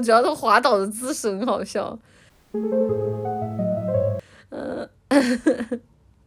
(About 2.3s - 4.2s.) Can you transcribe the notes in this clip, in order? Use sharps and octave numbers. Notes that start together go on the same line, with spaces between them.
A3 G#4
A4
A3 C5
A4
A2 G#4
G#4
A3
G#4
A3 F#5
A2 E5
F#3 D#5
A2 E5
C5
G#2 C#5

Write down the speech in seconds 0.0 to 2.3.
主要是滑倒的姿势很好笑。